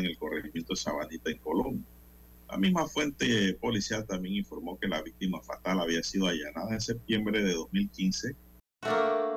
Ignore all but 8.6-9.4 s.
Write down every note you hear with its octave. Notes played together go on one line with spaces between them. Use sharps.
A3 A#3 D4 F#4